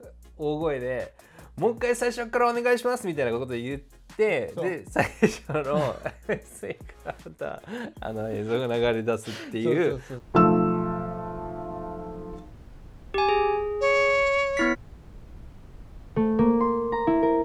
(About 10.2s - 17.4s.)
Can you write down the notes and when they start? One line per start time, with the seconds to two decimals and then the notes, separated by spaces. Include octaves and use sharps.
10.34 B1 F3 A3 E6
13.14 G4 G#5
13.29 G#4
13.81 C#5
14.57 B3 E4 B6
16.16 A3
16.39 A#3
16.60 C6
16.92 A#5
17.07 E4
17.22 A#4